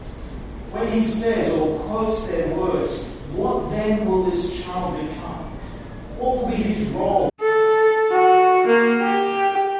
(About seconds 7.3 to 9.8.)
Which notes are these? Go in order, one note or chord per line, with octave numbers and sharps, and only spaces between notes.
A4
F#4
A#3
G4